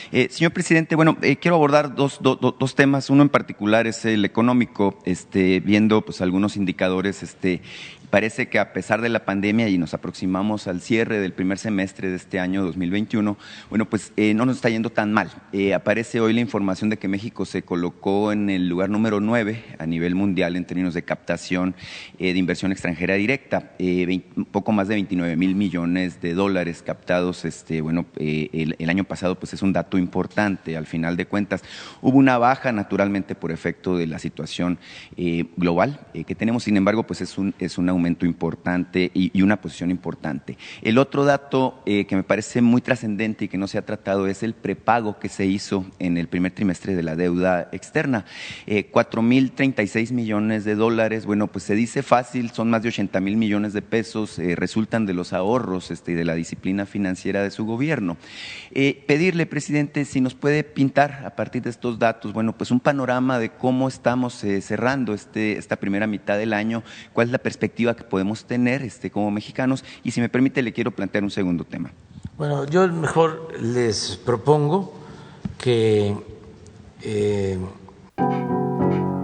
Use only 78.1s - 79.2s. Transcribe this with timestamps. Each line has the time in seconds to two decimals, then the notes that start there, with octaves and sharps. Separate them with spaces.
78.18 C#3 F#3 B3 G5
78.48 C#3 F#3 B3
78.79 F#2 C#3 F#3 C#4 E4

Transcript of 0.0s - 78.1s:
señor presidente, bueno, quiero abordar dos, dos, temas. Uno en particular es el económico, este, viendo pues algunos indicadores este, Parece que a pesar de la pandemia y nos aproximamos al cierre del primer semestre de este año 2021, bueno, pues eh, no nos está yendo tan mal. Eh, aparece hoy la información de que México se colocó en el lugar número 9 a nivel mundial en términos de captación eh, de inversión extranjera directa, un poco más de 29 mil millones de dólares captados. Este, bueno, el, año pasado pues es un dato importante al final de cuentas. Hubo una baja naturalmente por efecto de la situación global que tenemos, sin embargo, pues es un, es una importante y, una posición importante. El otro dato eh, que me parece muy trascendente y que no se ha tratado es el prepago que se hizo en el primer trimestre de la deuda externa. Eh, mil 4.036 millones de dólares, bueno, pues se dice fácil, son más de 80 mil millones de pesos, eh, resultan de los ahorros este, y de la disciplina financiera de su gobierno. pedirle, presidente, si nos puede pintar a partir de estos datos, bueno, pues un panorama de cómo estamos cerrando este, esta primera mitad del año, cuál es la perspectiva que podemos tener este, como mexicanos. Y si me permite, le quiero plantear un segundo tema. Bueno, yo mejor les propongo que eh,